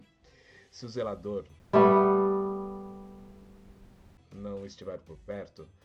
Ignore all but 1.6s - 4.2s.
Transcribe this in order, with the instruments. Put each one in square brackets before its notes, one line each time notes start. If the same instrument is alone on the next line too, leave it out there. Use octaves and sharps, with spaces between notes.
[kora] G3 A3 B3